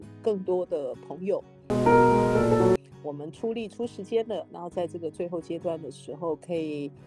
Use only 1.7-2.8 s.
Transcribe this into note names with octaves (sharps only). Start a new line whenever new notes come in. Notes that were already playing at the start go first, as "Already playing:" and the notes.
Already playing: B2 G#3
B2 A#4
G#3
A#2 A4
A4
F#3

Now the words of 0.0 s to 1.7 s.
更多的朋友，